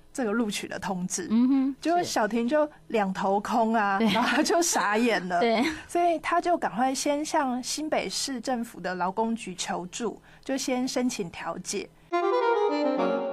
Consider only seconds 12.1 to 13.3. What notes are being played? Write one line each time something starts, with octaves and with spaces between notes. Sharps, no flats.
F4
G4
B4
A#4
G#4
D4
C4
F#3 A#3 C#4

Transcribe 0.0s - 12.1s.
这个录取的通知。嗯哼，结果小婷就两头空啊，然后就傻眼了。对，所以他就赶快先向新北市政府的劳工局求助，就先申请调解。